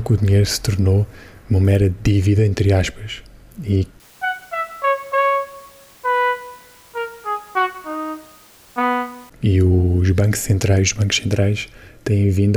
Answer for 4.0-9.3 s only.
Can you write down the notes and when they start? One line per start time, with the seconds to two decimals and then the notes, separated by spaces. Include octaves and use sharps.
4.22 F#5
4.52 E5
4.83 C#5
5.13 C#5
6.04 B4
6.95 A#4
7.25 G#4
7.55 F#4
7.85 D#4
8.77 B3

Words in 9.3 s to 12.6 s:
e os bancos centrais, os bancos centrais têm vindo